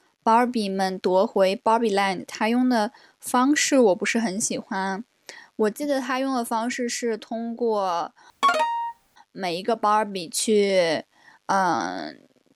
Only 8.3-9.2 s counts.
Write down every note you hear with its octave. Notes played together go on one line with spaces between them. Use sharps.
C#6
F5
D#5
A#5